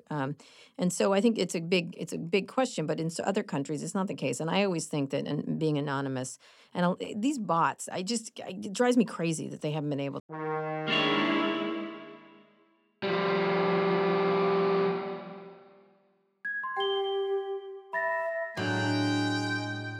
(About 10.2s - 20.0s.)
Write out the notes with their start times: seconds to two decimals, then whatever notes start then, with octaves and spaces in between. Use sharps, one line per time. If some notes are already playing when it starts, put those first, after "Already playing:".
10.30 D#3
10.88 G#3 A#3 D4 E4 C#5
13.03 F3 G3
16.45 G#6
16.64 C6
16.77 G4 G5 G7
17.93 E5 B5 A6 A#6
18.57 A2 F#3 G#3 D4 G5